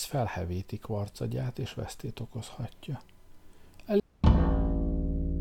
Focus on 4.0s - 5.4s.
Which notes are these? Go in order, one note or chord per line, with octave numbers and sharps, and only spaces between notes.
D1 A1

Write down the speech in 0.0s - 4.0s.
felhevíti kvarcagyát és vesztét okozhatja. El